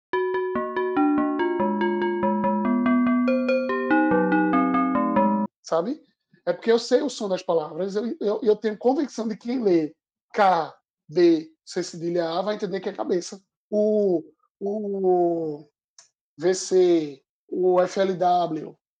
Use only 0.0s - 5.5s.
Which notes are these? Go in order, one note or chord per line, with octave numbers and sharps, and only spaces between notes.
F#4
F#4
A#3
F#4
D4
A#3
F4
G#3
F4
F4
G#3
G#3
B3
B3
B3
C5
C5
G4
D#4
F#3
D#4
C4
C4
A3
G#3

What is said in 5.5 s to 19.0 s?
sabe? É porque eu sei o som das palavras, eu, eu, eu tenho convicção de que quem lê K, B, C cedilha A vai entender que é cabeça. O, o VC, o FLW,